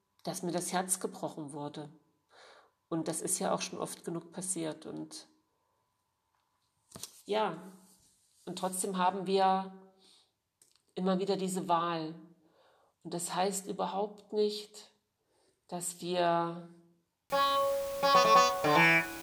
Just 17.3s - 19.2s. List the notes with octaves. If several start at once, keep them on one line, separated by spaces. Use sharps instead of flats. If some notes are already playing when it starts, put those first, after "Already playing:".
C#4
C#4
B3
A3
B3
D3
E3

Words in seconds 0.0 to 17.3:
dass mir das Herz gebrochen wurde. Und das ist ja auch schon oft genug passiert. Und ja, und trotzdem haben wir immer wieder diese Wahl. Und das heißt überhaupt nicht, dass wir